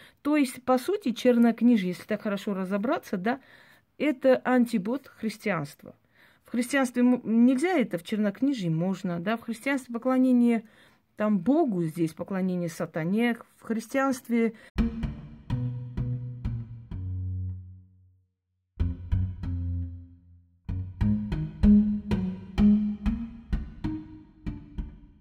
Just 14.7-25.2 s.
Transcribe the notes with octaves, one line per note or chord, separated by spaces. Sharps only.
A#3
D3
B2
B2
A#2
F#2
F2
F#2
F2
F#2
G#2
D#3
G#3
F#3
G#3
A#3
D4
D#4
D4
D4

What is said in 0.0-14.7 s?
То есть, по сути, чернокнижие, если так хорошо разобраться, да, это антибот христианства. В христианстве нельзя это, в чернокнижии можно, да, в христианстве поклонение там Богу, здесь поклонение сатане, в христианстве